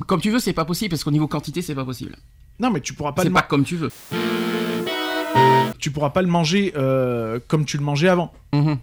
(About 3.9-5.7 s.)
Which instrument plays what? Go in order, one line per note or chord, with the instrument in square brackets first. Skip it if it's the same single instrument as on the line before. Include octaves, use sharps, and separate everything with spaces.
[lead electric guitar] F3 A#3 [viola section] A3 F4 A4
[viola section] D#4 B4 E5 [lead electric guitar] F#4
[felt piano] C3 [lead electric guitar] A3 E4 [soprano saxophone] A#5